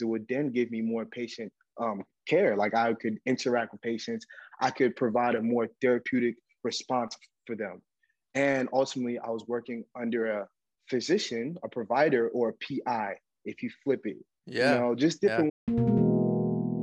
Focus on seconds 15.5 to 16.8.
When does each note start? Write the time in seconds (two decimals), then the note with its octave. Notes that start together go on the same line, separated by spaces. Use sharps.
15.68 A#3
15.78 B2
15.87 G#3
15.97 E3